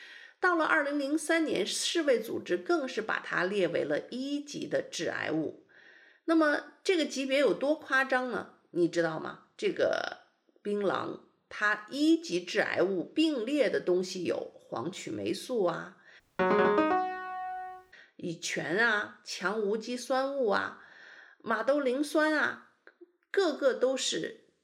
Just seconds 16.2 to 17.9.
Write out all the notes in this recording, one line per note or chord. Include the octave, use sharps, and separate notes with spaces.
F#3
G#3
F#3
G#3
D#4
F#4